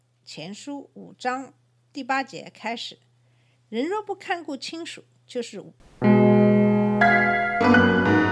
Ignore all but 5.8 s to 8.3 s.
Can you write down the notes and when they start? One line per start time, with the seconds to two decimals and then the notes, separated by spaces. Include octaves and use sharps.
6.02 B2 G#3
7.01 F5 G#6 B6
7.60 G2 A#3 B3 B4
7.74 F#2 F#6
8.05 G#2